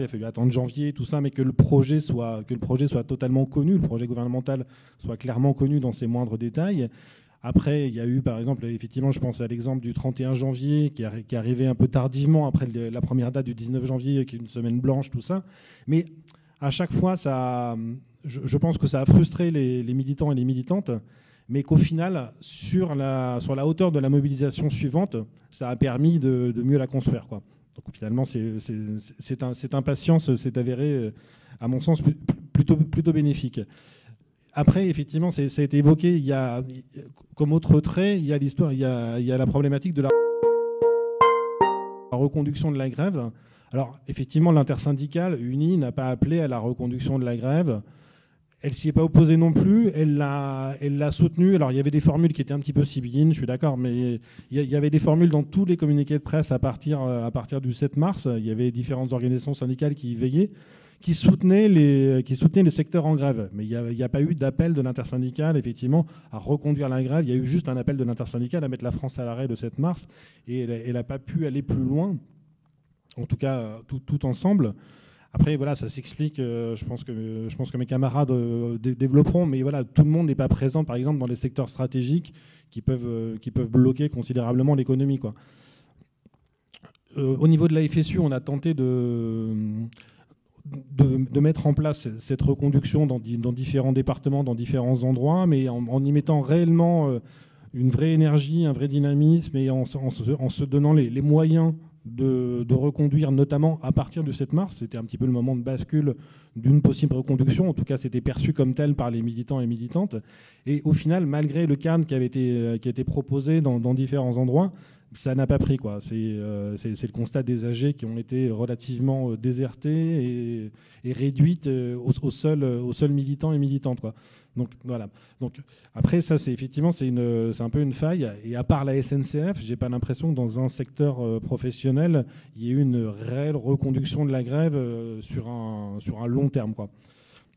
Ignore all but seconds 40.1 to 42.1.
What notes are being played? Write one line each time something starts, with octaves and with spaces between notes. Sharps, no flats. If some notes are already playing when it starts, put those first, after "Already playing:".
Already playing: A#4
A#4
A#4
A#4 C6
G4 A#5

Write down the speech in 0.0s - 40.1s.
Il a fallu attendre janvier, tout ça, mais que le projet soit, que le projet soit totalement connu, le projet gouvernemental soit clairement connu dans ses moindres détails. Après, il y a eu, par exemple, effectivement, je pense à l'exemple du 31 janvier, qui, est arrivé un peu tardivement après la première date du 19 janvier, qui est une semaine blanche, tout ça. Mais à chaque fois, ça, je, pense que ça a frustré les, militants et les militantes, mais qu'au final, sur la, sur la hauteur de la mobilisation suivante, ça a permis de, mieux la construire. Quoi. Donc finalement, c'est un, cette impatience s'est avérée, à mon sens, plutôt, plutôt bénéfique. Après, effectivement, ça a été évoqué. Il y a, comme autre trait, il y a l'histoire, il, il, y a la problématique de la